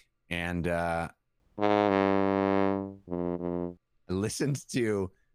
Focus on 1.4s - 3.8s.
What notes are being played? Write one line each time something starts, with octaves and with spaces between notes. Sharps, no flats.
G#2
G2
F2
F2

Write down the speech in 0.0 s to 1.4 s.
and uh,